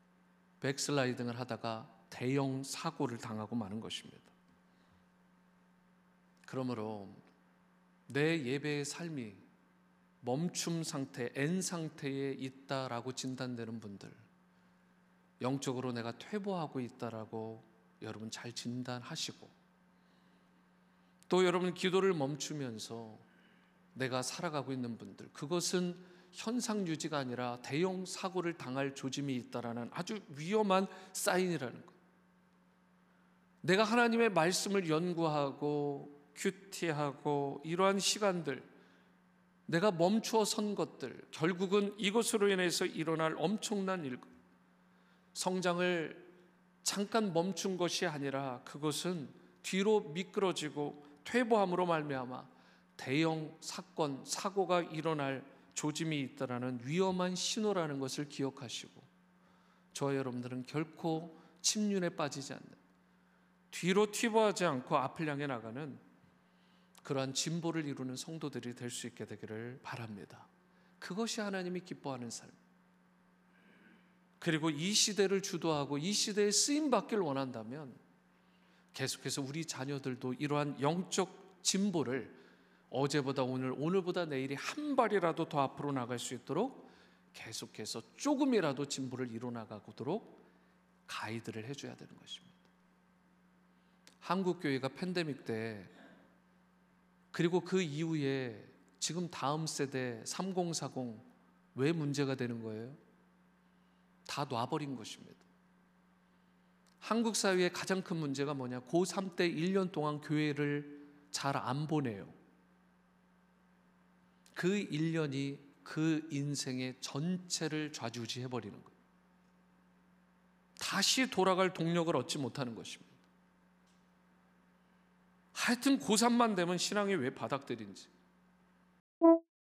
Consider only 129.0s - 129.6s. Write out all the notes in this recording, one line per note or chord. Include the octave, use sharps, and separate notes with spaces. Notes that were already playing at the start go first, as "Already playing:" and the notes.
E4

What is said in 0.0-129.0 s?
백슬라이딩을 하다가 대형 사고를 당하고 마는 것입니다. 그러므로 내 예배의 삶이 멈춤 상태, N 상태에 있다라고 진단되는 분들, 영적으로 내가 퇴보하고 있다라고 여러분 잘 진단하시고, 또 여러분 기도를 멈추면서 내가 살아가고 있는 분들, 그것은 현상 유지가 아니라 대형 사고를 당할 조짐이 있다라는 아주 위험한 사인이라는 것. 내가 하나님의 말씀을 연구하고 큐티하고 이러한 시간들, 내가 멈추어 선 것들, 결국은 이것으로 인해서 일어날 엄청난 일, 성장을 잠깐 멈춘 것이 아니라 그것은 뒤로 미끄러지고 퇴보함으로 말미암아 대형 사건, 사고가 일어날 조짐이 있다라는 위험한 신호라는 것을 기억하시고 저와 여러분들은 결코 침륜에 빠지지 않는 뒤로 튀보하지 않고 앞을 향해 나가는 그러한 진보를 이루는 성도들이 될 수 있게 되기를 바랍니다. 그것이 하나님이 기뻐하는 삶. 그리고 이 시대를 주도하고 이 시대에 쓰임 받길 원한다면 계속해서 우리 자녀들도 이러한 영적 진보를 어제보다 오늘, 오늘보다 내일이 한 발이라도 더 앞으로 나갈 수 있도록 계속해서 조금이라도 진보를 이뤄 나가도록 가이드를 해줘야 되는 것입니다. 한국 교회가 팬데믹 때 그리고 그 이후에 지금 다음 세대 3040 왜 문제가 되는 거예요? 다 놔버린 것입니다. 한국 사회의 가장 큰 문제가 뭐냐? 고3 때 1년 동안 교회를 잘 안 보내요. 그 1년이 그 인생의 전체를 좌지우지해 버리는 거예요. 다시 돌아갈 동력을 얻지 못하는 것입니다. 하여튼 고3만 되면 신앙이 왜 바닥들인지.